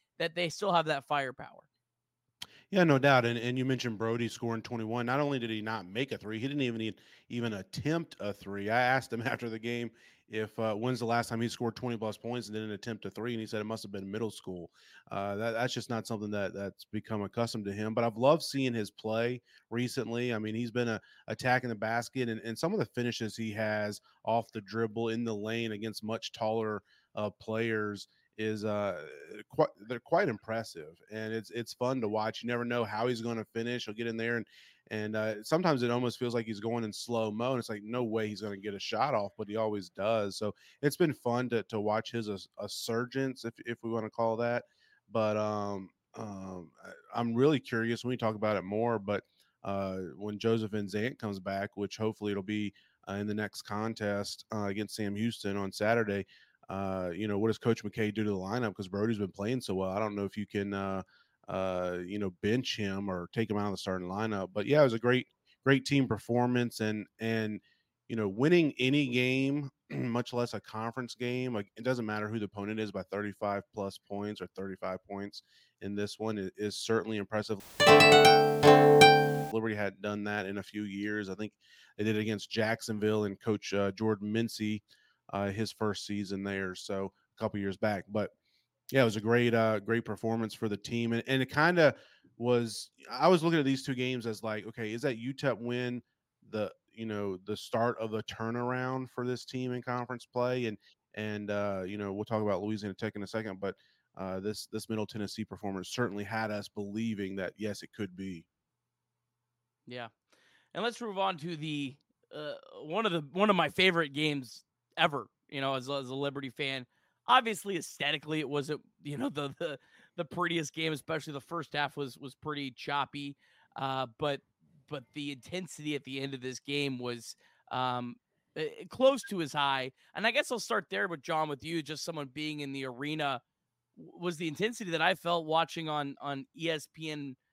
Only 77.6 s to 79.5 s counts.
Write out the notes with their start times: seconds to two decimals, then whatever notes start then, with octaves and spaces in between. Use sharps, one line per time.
77.80 D5
77.87 D3 A3 C4 E5
78.00 E5
78.12 F#5
78.25 G5
78.63 D3 A3 C4
79.01 G5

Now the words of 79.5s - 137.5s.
Liberty hadn't done that in a few years. I think they did it against Jacksonville and Coach uh, Jordan Mincy, uh, his first season there, so a couple years back, but yeah, it was a great, uh, great performance for the team, and, and it kind of was. I was looking at these two games as like, okay, is that UTEP win the you know the start of the turnaround for this team in conference play, and and uh, you know we'll talk about Louisiana Tech in a second, but uh, this this Middle Tennessee performance certainly had us believing that yes, it could be. Yeah, and let's move on to the uh, one of the one of my favorite games ever. You know, as, as a Liberty fan obviously aesthetically it wasn't you know the the, the prettiest game especially the first half was was pretty choppy uh, but but the intensity at the end of this game was um, close to as high. And i guess i'll start there with jon with you just someone being in the arena. Was the intensity that i felt watching on on espn